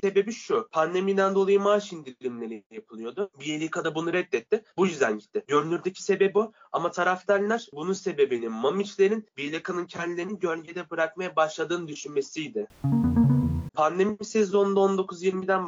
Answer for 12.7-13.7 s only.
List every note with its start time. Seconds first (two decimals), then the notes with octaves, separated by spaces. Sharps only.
12.84 C#3
12.92 A#3
13.03 E2 B3
13.16 A#3
13.24 C#3
13.30 B3
13.42 E2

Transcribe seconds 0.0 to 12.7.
sebebi şu. Pandemiden dolayı maaş indirimleri yapılıyordu. Bielika da bunu reddetti. Bu yüzden gitti. Görünürdeki sebebi bu. Ama taraftarlar bunun sebebinin Mamiçlerin Bielika'nın kendilerini gölgede bırakmaya başladığını düşünmesiydi.